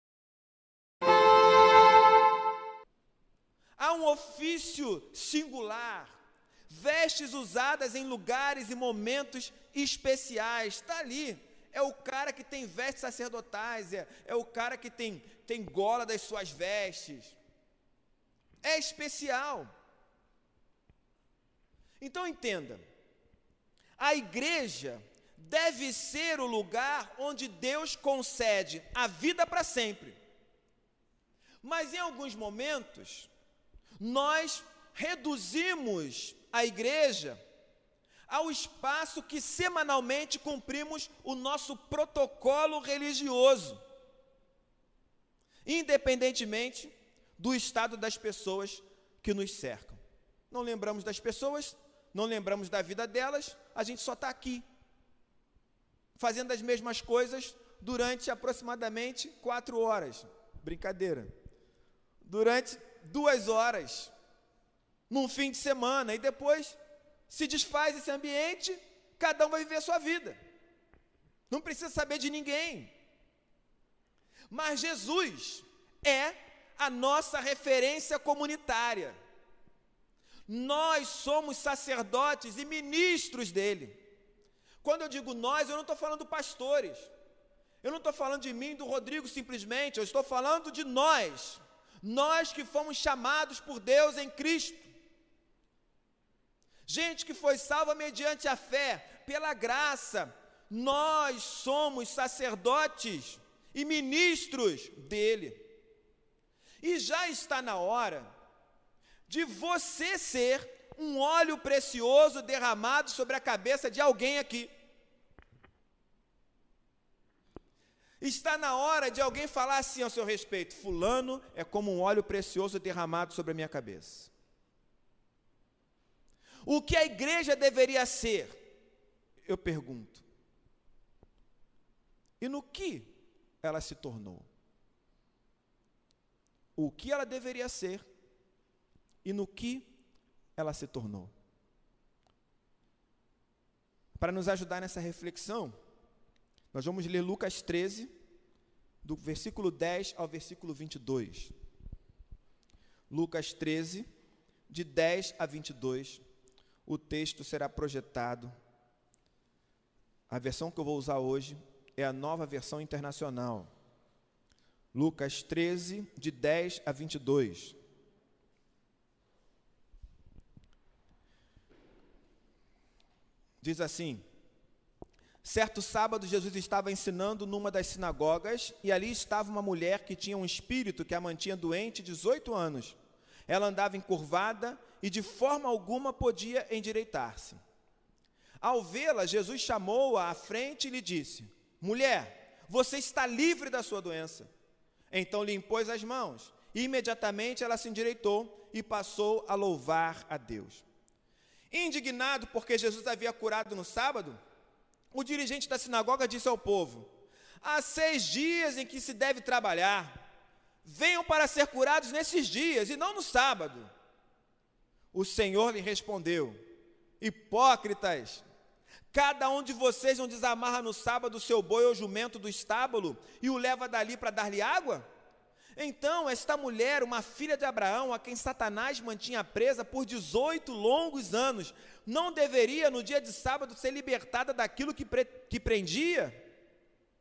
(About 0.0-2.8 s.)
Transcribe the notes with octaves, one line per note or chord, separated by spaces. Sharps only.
A4 C5